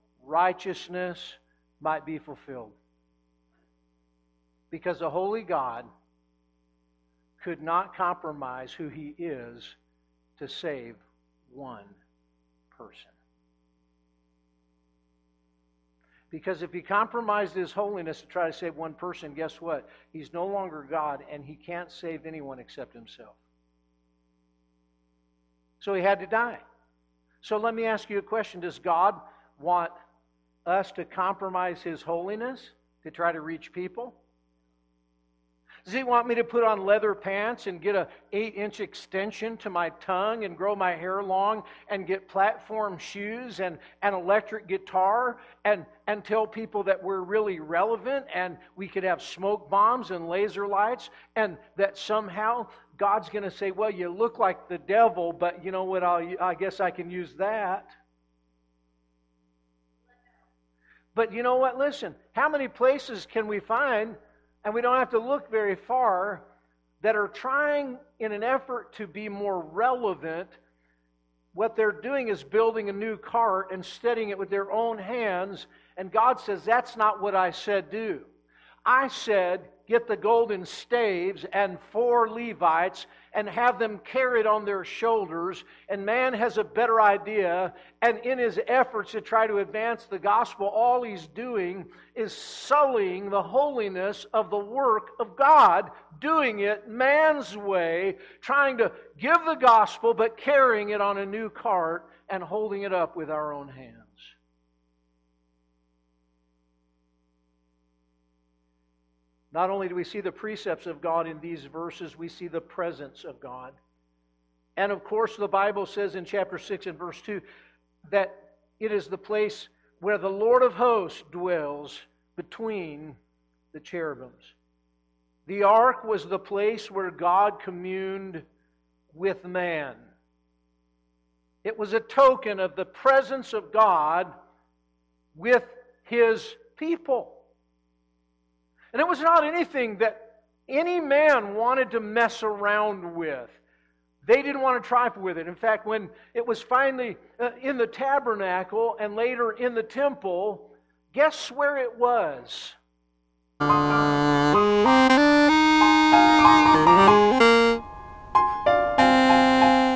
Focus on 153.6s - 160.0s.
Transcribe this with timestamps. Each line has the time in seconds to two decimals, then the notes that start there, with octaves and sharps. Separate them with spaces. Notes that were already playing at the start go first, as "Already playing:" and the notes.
Already playing: D3 D6 F6
153.69 C6 D#6
153.90 D6 F6
154.54 G#3 C6 D#6
154.85 C4 A#5 D6
155.09 C4
155.17 D4
155.49 D#4
155.81 G#5 C6
156.12 F5 G#5
156.39 D6
156.45 G#5 C6
156.66 A#5 D6
156.75 D#3
156.86 F3 A#5 D6
156.97 G3 D6
157.08 G#3 G#5 C6
157.32 C4
157.40 A#3
158.35 G#5 C6
158.66 D5 F5
158.98 C4 F5 G#5
159.30 F5 G#5
159.62 F5 G#5